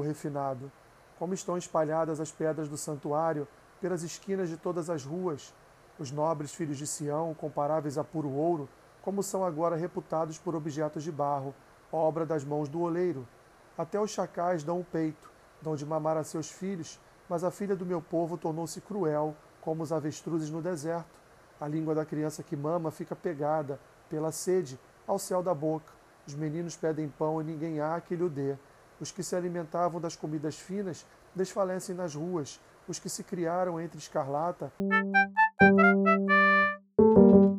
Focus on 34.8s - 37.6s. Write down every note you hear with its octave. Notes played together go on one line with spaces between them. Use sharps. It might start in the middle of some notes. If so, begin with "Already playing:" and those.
Already playing: G3
A4
G5
A5
G3 G5
E5
F5
E5
D5
A3
G3 A#3
G3